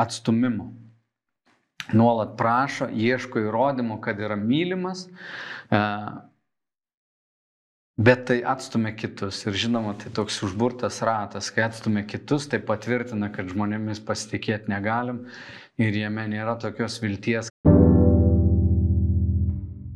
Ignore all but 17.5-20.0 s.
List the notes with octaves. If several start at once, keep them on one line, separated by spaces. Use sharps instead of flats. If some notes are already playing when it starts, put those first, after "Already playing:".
B1 E2 G2 B2 G3